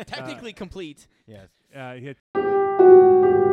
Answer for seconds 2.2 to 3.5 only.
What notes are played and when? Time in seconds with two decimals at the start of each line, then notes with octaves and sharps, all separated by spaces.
2.35 G4
2.79 F#4
3.23 G4